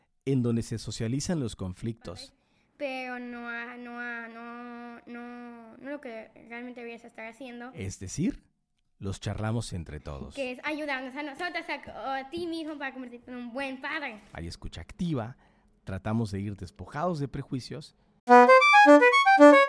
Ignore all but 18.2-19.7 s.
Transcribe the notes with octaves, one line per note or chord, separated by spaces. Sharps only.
B3
C5
D6
G#5
D4
B4
C#6
G5
D4
C#5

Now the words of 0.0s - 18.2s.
en donde se socializan los conflictos. pero no, no, no, no, no lo que realmente deberías estar haciendo. Es decir, los charlamos entre todos. que es ayudarnos a nosotros, a, a ti mismo para convertirte en un buen padre. Hay escucha activa, tratamos de ir despojados de prejuicios,